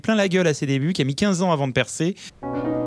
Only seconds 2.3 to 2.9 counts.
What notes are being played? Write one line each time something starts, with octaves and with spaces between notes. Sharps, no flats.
B2 C#4
D4
D#4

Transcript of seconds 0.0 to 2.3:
plein la gueule à ses débuts, qui a mis 15 ans avant de percer.